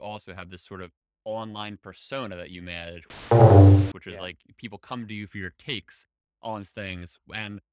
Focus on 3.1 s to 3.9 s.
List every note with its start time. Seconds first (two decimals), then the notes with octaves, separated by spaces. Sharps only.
3.31 A#2
3.41 A2
3.50 G2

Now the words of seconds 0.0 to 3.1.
also have this sort of online persona that you manage,